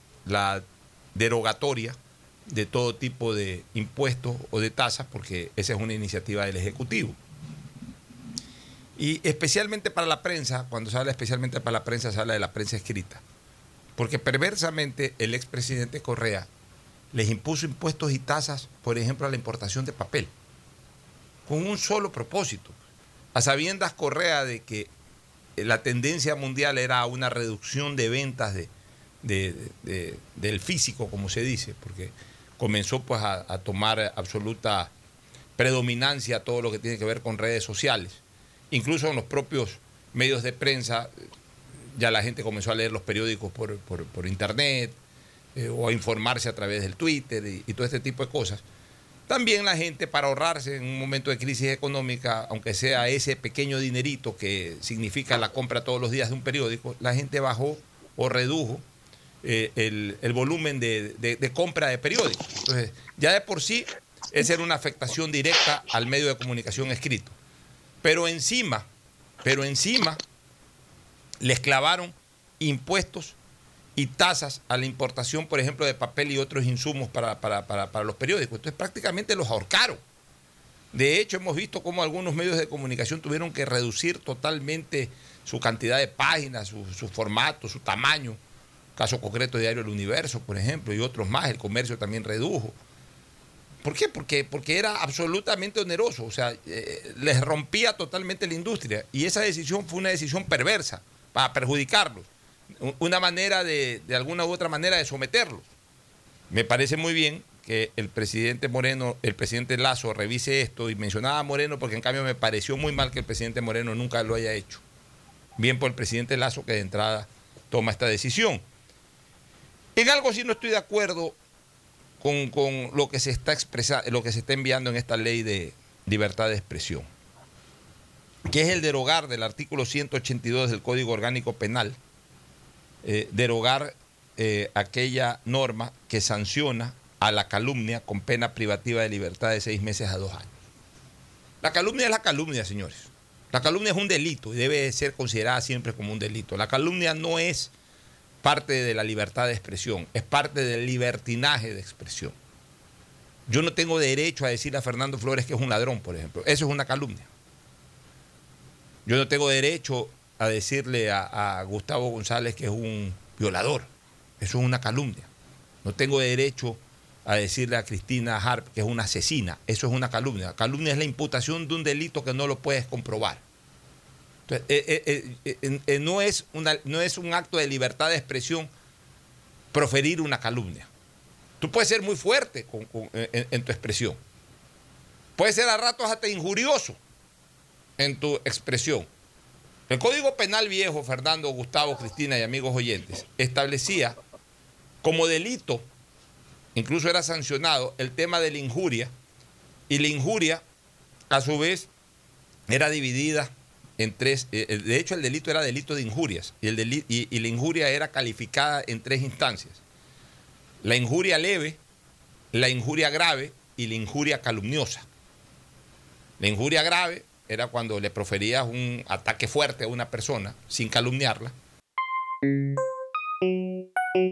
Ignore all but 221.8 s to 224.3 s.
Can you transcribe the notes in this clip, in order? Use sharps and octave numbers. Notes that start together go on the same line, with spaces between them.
C6
C#3
C5
D#6
F#3
F#5
F#3